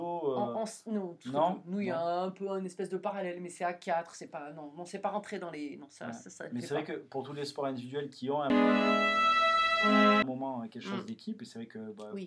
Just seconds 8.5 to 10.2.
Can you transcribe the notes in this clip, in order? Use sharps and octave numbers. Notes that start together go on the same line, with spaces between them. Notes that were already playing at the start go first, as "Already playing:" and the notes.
Already playing: G#3 B3 D4
E5
G#3 C4